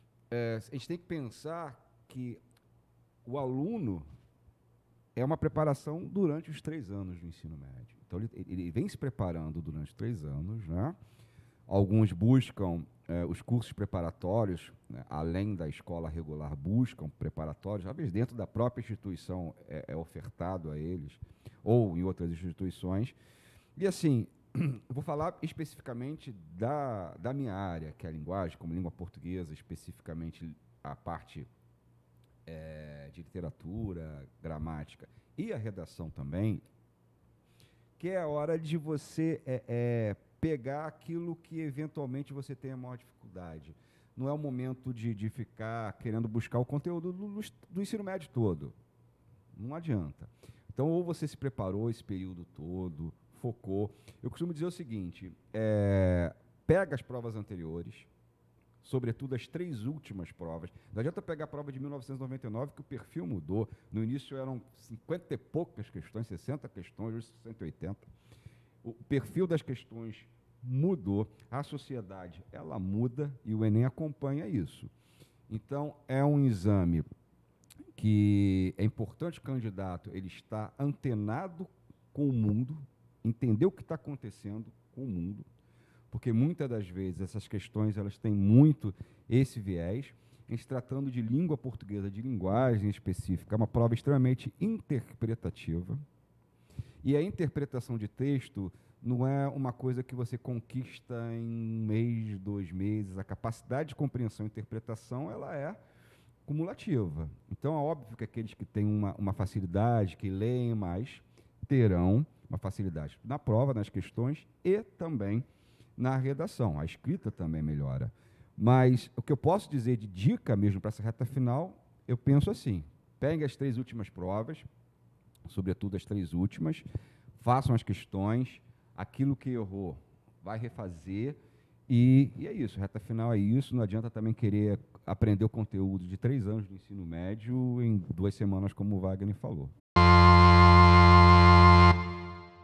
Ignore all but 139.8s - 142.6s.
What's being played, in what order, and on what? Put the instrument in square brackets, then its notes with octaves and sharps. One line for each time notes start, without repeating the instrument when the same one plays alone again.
[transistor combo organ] F2 C6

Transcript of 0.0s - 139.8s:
é, a gente tem que pensar que o aluno é uma preparação durante os três anos do ensino médio. Então, ele, ele vem se preparando durante três anos, né? Alguns buscam é, os cursos preparatórios, né, além da escola regular, buscam preparatórios, às vezes dentro da própria instituição é, é ofertado a eles, ou em outras instituições. E assim, vou falar especificamente da, da minha área, que é a linguagem, como língua portuguesa, especificamente a parte é, de literatura, gramática e a redação também, que é a hora de você é, é, pegar aquilo que eventualmente você tem a maior dificuldade. Não é o momento de, de ficar querendo buscar o conteúdo do, do ensino médio todo. Não adianta. Então, ou você se preparou esse período todo, focou. Eu costumo dizer o seguinte: é, pega as provas anteriores, sobretudo as três últimas provas. Não adianta pegar a prova de 1999, que o perfil mudou. No início eram 50 e poucas questões, 60 questões, hoje 180. O perfil das questões mudou, a sociedade ela muda e o Enem acompanha isso. Então, é um exame que é importante o candidato ele estar antenado com o mundo, entender o que está acontecendo com o mundo, porque muitas das vezes essas questões elas têm muito esse viés. Em se tratando de língua portuguesa, de linguagem específica, é uma prova extremamente interpretativa. E a interpretação de texto não é uma coisa que você conquista em um mês, dois meses. A capacidade de compreensão e interpretação ela é cumulativa. Então é óbvio que aqueles que têm uma, uma facilidade, que leem mais, terão uma facilidade na prova, nas questões e também na redação. A escrita também melhora. Mas o que eu posso dizer de dica mesmo para essa reta final, eu penso assim: pegue as três últimas provas, sobretudo as três últimas, façam as questões, aquilo que errou, vai refazer. E, e, é isso, reta final é isso. Não adianta também querer aprender o conteúdo de três anos do ensino médio em duas semanas, como o Wagner falou.